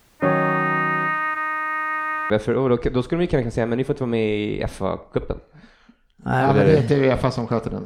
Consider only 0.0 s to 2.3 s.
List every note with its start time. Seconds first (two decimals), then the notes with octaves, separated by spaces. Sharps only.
0.21 D#3 F#3 C#4 D#4
1.36 D#4